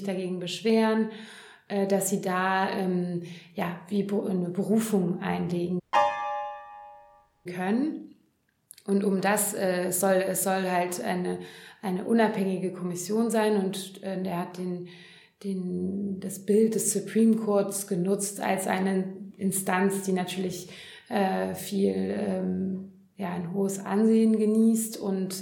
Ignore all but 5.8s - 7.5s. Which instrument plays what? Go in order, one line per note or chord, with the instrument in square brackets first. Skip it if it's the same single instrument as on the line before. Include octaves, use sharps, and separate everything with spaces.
[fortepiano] D5 G#5 A#5 C6